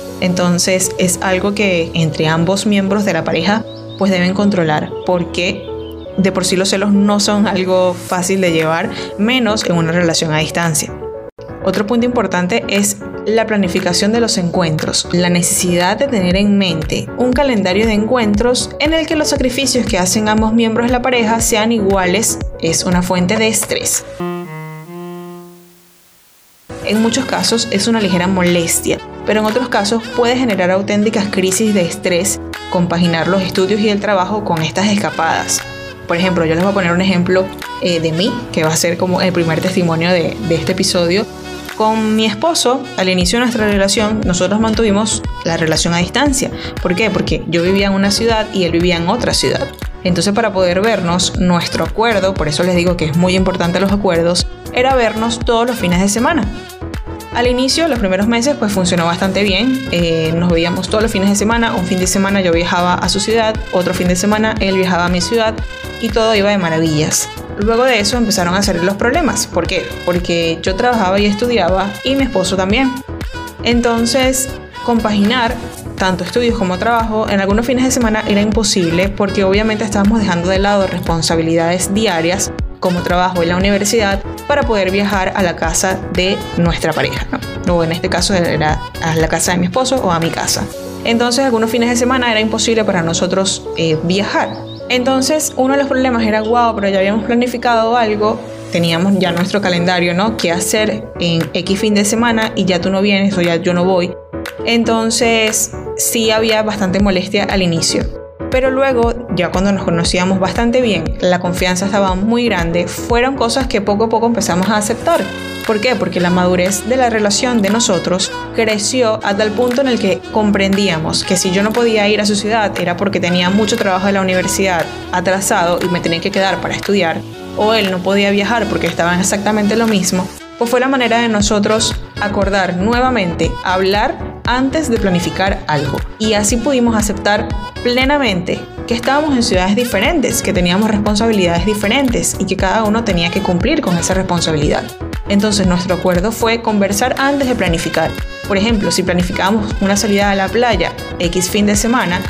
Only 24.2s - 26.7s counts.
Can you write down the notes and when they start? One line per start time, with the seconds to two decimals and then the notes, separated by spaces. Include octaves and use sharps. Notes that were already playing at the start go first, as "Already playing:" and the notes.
Already playing: F3
24.48 D#3
24.87 F3